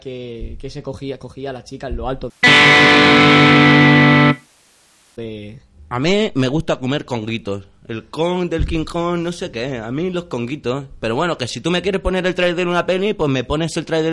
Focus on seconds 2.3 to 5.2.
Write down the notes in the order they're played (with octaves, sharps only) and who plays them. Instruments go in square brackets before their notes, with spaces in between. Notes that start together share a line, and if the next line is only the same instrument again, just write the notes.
[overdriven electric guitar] D3 B3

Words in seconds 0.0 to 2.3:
que, que se cogía, cogía a la chica en lo alto